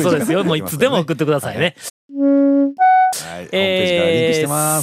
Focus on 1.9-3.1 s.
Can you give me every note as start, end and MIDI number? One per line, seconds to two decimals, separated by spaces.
2.12 2.66 61
2.80 3.09 78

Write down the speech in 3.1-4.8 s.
はい。ホー。